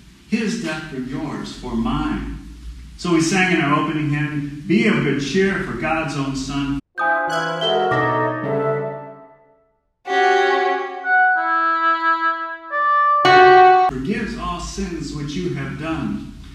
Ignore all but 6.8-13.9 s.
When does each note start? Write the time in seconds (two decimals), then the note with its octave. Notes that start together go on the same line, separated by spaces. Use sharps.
6.98 D4 E4 F4 C5 G#5 D#6 G6
7.27 E3 E4 B4 F#6 G#6
7.61 G#3 F#4 A4 A#4 E5 G7
7.91 B2 D4 D#4 A4 C#5 E5 D6 A#6
8.43 D2 C#3 G3 D4 A4 E5
10.06 C#4 F#4 G4
11.04 F#5
11.37 E4
12.71 D5
13.25 F#4 G4